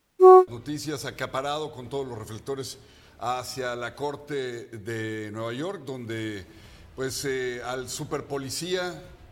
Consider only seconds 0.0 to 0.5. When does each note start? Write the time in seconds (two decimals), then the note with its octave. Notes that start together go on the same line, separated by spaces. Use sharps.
0.20 F#4